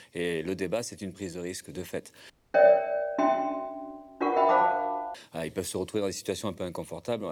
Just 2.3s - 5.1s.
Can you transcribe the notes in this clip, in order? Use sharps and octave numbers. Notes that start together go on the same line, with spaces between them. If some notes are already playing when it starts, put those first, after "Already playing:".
A#4 C#5 D5 E5 G5
C#4 D4 F#4 E5 G5 C6
D4 F4 F#4 A#4 F#5 C#6
A#4 E5 G5 B5
C5 F5 A5 B5 D6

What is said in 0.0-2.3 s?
Et le débat, c'est une prise de risque de fait.